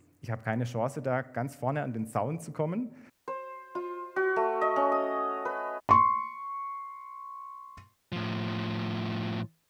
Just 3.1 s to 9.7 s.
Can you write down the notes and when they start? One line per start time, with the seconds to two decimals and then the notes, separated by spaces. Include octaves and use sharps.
3.28 C5
3.75 F4
4.16 F#4
4.36 A3
4.61 D#5
4.76 C#4
4.92 D#6
5.45 B4
5.89 C6 C#6
8.12 A2 F3